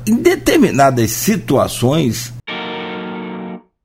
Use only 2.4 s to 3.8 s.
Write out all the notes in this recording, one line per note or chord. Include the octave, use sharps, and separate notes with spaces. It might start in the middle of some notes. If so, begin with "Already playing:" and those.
F#3 A#3 D#4 A4 A#4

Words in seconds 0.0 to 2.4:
em determinadas situações,